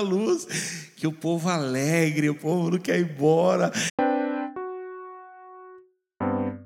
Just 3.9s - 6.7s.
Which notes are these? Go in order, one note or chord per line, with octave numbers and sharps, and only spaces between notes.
C4 D4 B4 G5
F#4
G2 B3 C4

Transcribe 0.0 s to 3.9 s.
luz, que o povo alegre, o povo não quer ir embora,